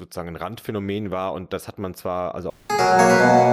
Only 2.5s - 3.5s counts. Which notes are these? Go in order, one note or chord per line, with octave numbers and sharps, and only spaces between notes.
G#4
F#3 A#4
A#3 C#5
B4
B2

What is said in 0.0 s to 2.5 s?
sozusagen ein Randphänomen war und das hat man zwar also